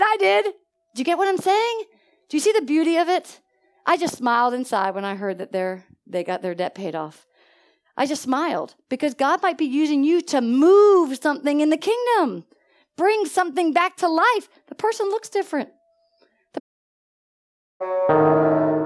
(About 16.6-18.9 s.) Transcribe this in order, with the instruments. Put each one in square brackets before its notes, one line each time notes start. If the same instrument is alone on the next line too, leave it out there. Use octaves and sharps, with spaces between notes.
[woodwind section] F#3
[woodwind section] F#2 A2 [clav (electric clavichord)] D#3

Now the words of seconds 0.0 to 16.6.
I did. Do you get what I'm saying? Do you see the beauty of it? I just smiled inside when I heard that they got their debt paid off. I just smiled because God might be using you to move something in the kingdom, bring something back to life. The person looks different. The